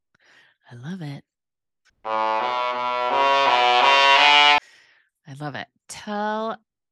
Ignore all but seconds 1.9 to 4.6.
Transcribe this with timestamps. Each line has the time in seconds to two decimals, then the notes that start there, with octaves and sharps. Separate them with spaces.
2.05 A2
2.40 B2
2.75 B2
3.10 C#3
3.46 B2
3.81 C#3
4.17 D3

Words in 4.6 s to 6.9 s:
I love it. Tell